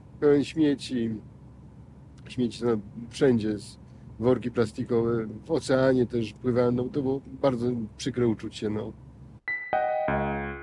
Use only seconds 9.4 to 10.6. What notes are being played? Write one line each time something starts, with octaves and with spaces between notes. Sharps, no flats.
B6
D#5 F#5 G5
C#2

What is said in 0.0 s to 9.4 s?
pełen śmieci. Śmieci są wszędzie, worki plastikowe, w oceanie też pływają, no to było bardzo przykre uczucie, no,